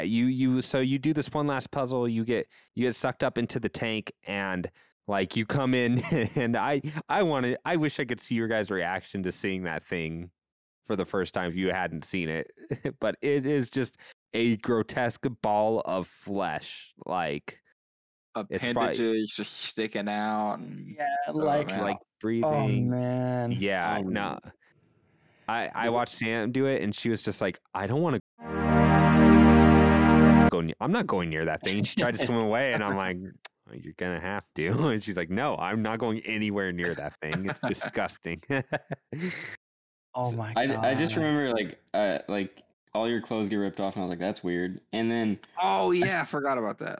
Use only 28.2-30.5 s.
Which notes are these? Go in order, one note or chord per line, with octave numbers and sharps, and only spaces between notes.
D#2 D#3 G3 A#3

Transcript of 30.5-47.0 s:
go near I'm not going near that thing. She tried to swim away and I'm like, "Oh, you're gonna have to. And she's like, No, I'm not going anywhere near that thing. It's disgusting. Oh my I. I just remember like uh, like all your clothes get ripped off, and I was like, that's weird. And then oh yeah, I forgot about that.